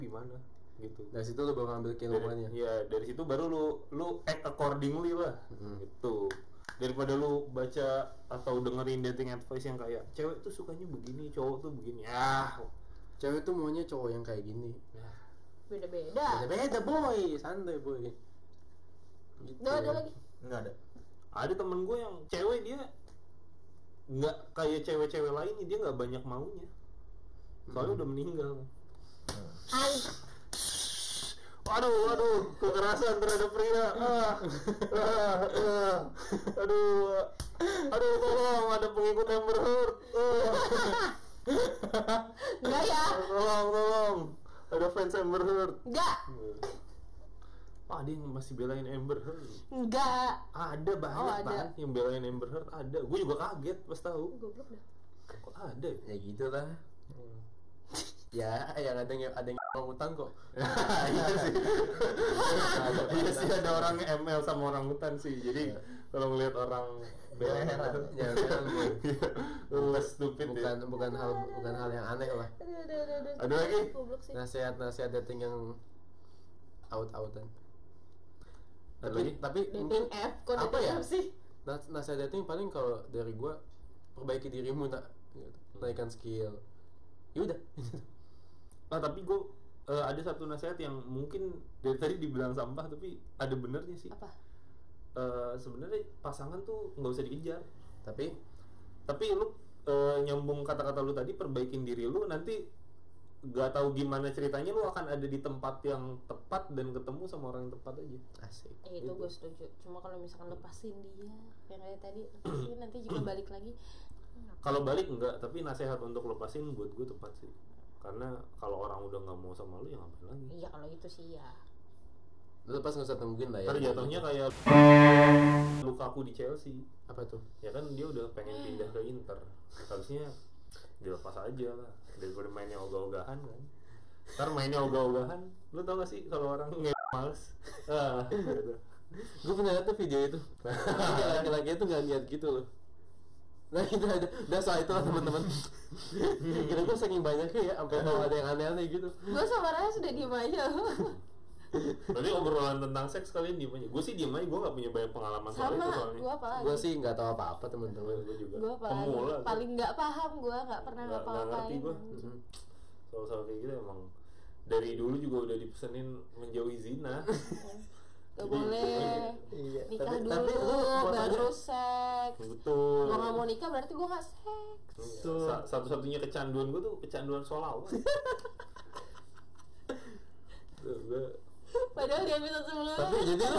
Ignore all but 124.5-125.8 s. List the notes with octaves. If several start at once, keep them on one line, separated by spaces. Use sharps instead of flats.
D3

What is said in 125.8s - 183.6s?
Lukaku di Chelsea. apa tuh? Ya kan dia udah pengen pindah ke Inter. Harusnya dilepas aja lah daripada mainnya ogah-ogahan kan. Ntar mainnya ogah-ogahan. Lu tau gak sih kalau orang nge males? Ah, gitu. gue pernah lihat tuh video itu. Laki-laki itu nggak niat gitu loh. Nah itu ada udah soal itu lah teman-teman. Kira gue saking banyaknya ya sampai tahu ada yang aneh-aneh gitu. Gue sama Raya sudah diem aja. berarti obrolan tentang seks kalian diem aja. Gue sih diem aja gue gak punya banyak pengalaman soal itu sama, soalnya. gue apa gue sih nggak tahu apa-apa teman-teman. Gue juga Gue apa pemula gua. Paling nggak paham gue, nggak pernah Nggak- nggak ngerti gua. Hmm. soal-soal kayak gitu emang dari dulu juga udah dipesenin menjauhi zina. Gak boleh. Iya, nikah tapi- dulu, tapi lu mau baru tanya- seks. betul. Gue nggak mau nikah berarti gue nggak seks. Iya, Sa- satu-satunya kecanduan gue tuh kecanduan solawat. Padahal dia bisa sebelumnya. tapi jadi lu